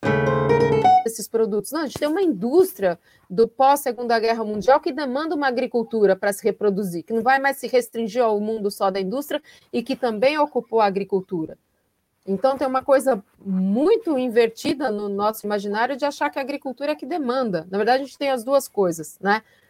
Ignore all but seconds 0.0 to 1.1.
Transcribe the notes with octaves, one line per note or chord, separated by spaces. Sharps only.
D#2 C#3 A3
C5
A#4
A#4
A4
F#5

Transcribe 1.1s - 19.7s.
esses produtos. Não, a gente tem uma indústria do pós-Segunda Guerra Mundial que demanda uma agricultura para se reproduzir, que não vai mais se restringir ao mundo só da indústria e que também ocupou a agricultura. Então, tem uma coisa muito invertida no nosso imaginário de achar que a agricultura é que demanda. Na verdade, a gente tem as duas coisas, né?